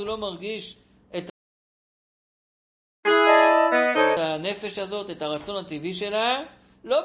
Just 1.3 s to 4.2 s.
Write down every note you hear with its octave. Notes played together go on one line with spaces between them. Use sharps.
E4 G#4 F#6
D5 D#5 A5
B3 D#5
D3 D#4 A4 C5 C#5 D#5